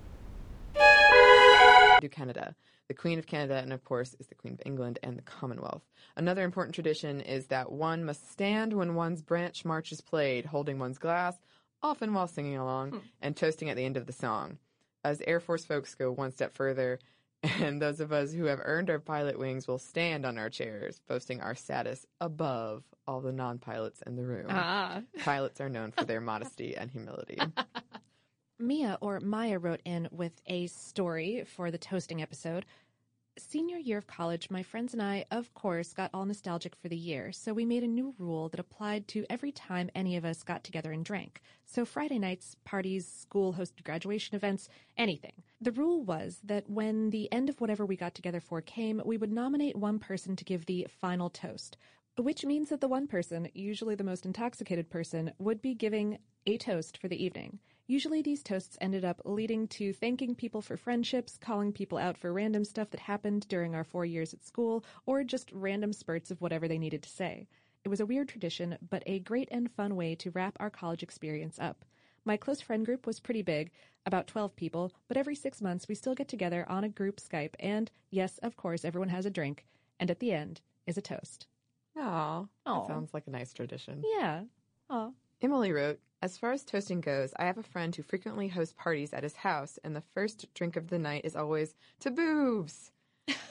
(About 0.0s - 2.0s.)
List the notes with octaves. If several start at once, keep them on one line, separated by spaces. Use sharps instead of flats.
D5 G#5
G#4 B4 B5
F#5